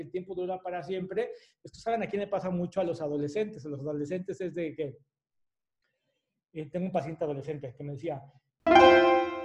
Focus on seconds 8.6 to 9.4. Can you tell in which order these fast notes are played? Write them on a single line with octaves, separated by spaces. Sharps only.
E4 F4 G5 C5